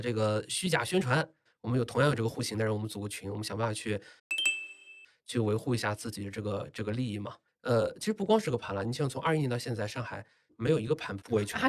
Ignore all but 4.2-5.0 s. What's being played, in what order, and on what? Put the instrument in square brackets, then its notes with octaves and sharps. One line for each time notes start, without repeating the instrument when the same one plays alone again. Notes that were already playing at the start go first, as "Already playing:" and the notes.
[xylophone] E7
G7
E7